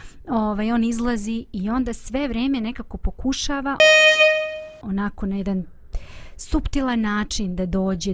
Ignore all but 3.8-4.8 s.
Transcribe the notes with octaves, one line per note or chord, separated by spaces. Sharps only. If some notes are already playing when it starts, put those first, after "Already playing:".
Already playing: D#5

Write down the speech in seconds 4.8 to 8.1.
onako na jedan suptilan način da dođe